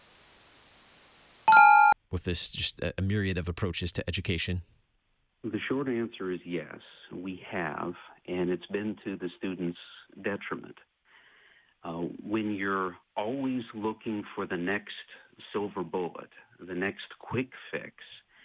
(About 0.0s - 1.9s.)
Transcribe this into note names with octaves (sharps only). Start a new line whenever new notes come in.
G#5 A5 F6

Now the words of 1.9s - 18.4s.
with this just a myriad of approaches to education? The short answer is yes, we have, and it's been to the students' detriment. Uh, when you're always looking for the next silver bullet, the next quick fix,